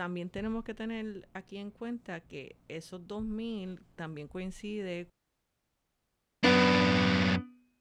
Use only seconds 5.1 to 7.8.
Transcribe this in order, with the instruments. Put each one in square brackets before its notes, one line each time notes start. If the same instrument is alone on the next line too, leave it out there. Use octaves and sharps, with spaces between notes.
[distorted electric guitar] F#2 D4 [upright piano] B3